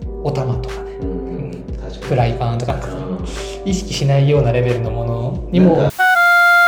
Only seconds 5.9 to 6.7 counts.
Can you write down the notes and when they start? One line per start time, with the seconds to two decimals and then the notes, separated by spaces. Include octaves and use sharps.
5.99 F#5
6.15 F5